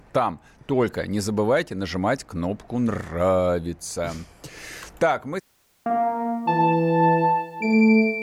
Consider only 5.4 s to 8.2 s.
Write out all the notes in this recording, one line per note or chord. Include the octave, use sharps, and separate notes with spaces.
A#3
E3 A5
A3 D7